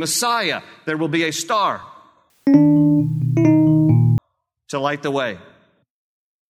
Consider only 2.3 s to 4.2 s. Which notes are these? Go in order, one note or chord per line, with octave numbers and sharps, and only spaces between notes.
C#4
D#3 D4
D#3
B2
B2
E4
D#3 D#4
D#3
A#2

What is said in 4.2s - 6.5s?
to light the way.